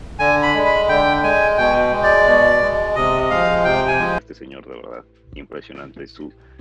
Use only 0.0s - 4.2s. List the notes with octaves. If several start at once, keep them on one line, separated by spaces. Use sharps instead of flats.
D3 G#5
B5
G#3
B5
D3 G5
G#3 G#5
B2 G5
G#3
D5
B2
G#3
C3 D#5
F3 G#3 F5
C3 G5
G#5
F3 G#3